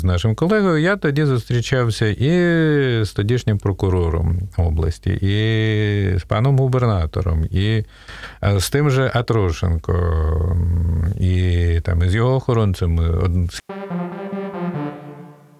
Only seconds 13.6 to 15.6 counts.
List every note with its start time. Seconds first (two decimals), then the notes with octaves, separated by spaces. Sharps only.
13.69 G3
13.90 F3
14.12 G3
14.32 G3
14.53 F3
14.74 D3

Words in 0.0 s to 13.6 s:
з нашим колегою. Я тоді зустрічався і з тодішнім прокурором області, і з паном губернатором, і з тим же Атрошенко, і там з його охоронцями, з